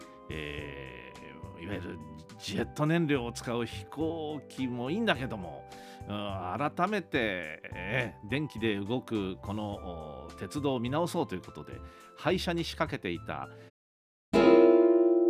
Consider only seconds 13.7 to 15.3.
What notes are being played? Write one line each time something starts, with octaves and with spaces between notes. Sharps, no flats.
C4 E4 F4 G#4 A#4 C#5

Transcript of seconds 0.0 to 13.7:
えー、いわゆるジェット燃料を使う飛行機もいいんだけども改めて、えー、電気で動くこの鉄道を見直そうということで廃車に仕掛けていた、